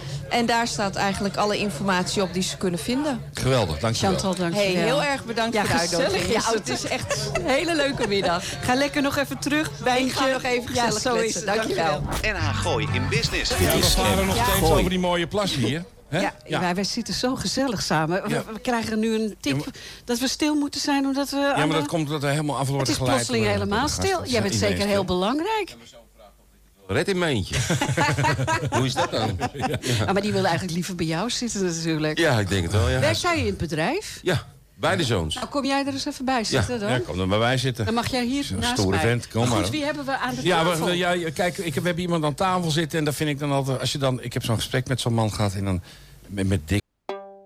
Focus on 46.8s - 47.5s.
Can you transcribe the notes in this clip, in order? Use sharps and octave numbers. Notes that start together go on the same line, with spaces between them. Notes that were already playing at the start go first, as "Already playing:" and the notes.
G3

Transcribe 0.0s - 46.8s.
En daar staat eigenlijk alle informatie op die ze kunnen vinden. Geweldig, dankjewel. Chantal, dank je Hey, wel. heel erg bedankt Ja, voor de gezellig uitnodiging. is Ja, het. het is echt een hele leuke middag. Ga lekker nog even terug. Ik ga nog even Ja, gezellig zo is het. Dankjewel. NH Gooi in Business. Ja, we varen nog Ja. steeds Gooi. over die mooie plas hier. Hè? Ja, Wij, wij zitten zo gezellig samen. We, Ja. we krijgen nu een tip Ja, maar- dat we stil moeten zijn omdat we... Ja, maar dat komt omdat we helemaal af worden Het is geleid plotseling helemaal stil. Jij bent zeker heel belangrijk. Red in mijn eentje. Hoe is dat dan? Ja, maar die wil eigenlijk liever bij jou zitten natuurlijk. Ja, ik denk het wel, ja. Werk jij in het bedrijf? Ja, beide zoons. Nou, kom jij er eens even bij zitten dan? Ja, kom dan bij wij zitten. Dan mag jij hier naast stoere mij. vent, kom goed, maar. wie hebben we aan de Ja, tafel? we, ja, kijk, ik heb, we hebben iemand aan tafel zitten en dat vind ik dan altijd... Als je dan, ik heb zo'n gesprek met zo'n man gehad en dan... Met, met Dick.